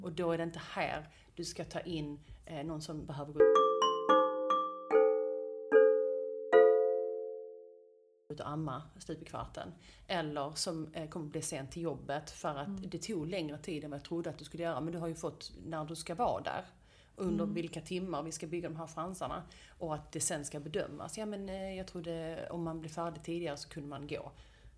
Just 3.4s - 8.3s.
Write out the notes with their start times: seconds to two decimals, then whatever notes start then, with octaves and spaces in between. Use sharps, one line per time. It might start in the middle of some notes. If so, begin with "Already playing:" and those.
Already playing: D4 F4 A4 C5
3.55 D6
3.82 C6
4.09 D#4 G4 C5 D6
4.50 D6
4.90 D#4 A4 C5 G5
5.72 D4 A4 C5
6.53 F4 A4 C5 F5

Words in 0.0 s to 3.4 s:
Och då är det inte här du ska ta in eh, någon som behöver gå